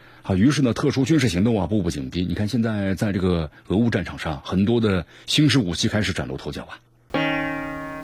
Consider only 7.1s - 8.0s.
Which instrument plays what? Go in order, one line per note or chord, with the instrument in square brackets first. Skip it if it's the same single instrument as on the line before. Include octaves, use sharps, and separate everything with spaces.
[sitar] D#3 [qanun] C#4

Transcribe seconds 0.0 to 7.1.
啊，于是呢，特殊军事行动啊，步步紧逼。你看，现在在这个俄乌战场上，很多的新式武器开始崭露头角啊。